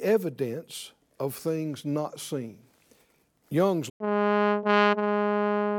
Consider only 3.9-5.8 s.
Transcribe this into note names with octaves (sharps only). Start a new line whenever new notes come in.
G#3
G#3
G#3